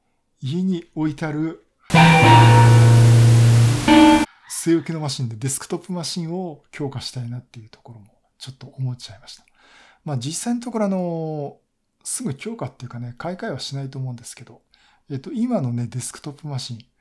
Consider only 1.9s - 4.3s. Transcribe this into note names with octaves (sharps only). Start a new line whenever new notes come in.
E3 B4 F5 G5 A#5
A#2 D3 D4 E4 B4 A#5
A#3 D4 D#4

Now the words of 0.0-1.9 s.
家に置いてある